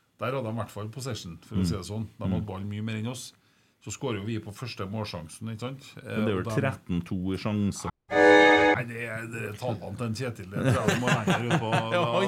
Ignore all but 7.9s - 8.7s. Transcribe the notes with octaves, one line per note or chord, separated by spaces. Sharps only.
D#4 G#4 B4 D5 F#5